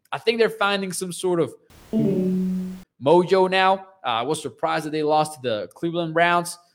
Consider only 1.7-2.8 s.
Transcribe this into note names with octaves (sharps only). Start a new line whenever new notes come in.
A3
D3
G3
F#3